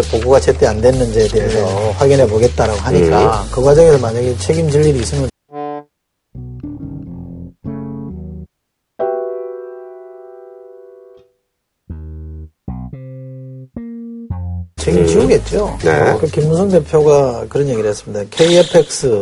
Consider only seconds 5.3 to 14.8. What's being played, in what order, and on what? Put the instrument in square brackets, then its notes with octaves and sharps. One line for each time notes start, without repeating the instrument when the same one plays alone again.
[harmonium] D3
[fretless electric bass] B1 B2
D1 D4
G1 C2 D#3 C#4
E1 F2
F#1 C#3 A3
D#2 F#3
[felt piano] F#4 G4 B4 E5 G5
[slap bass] D#2
B1
C3
A#3
F2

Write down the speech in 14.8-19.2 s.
책임지우겠죠. 네. 그 김무성 대표가 그런 얘기를 했습니다. KFX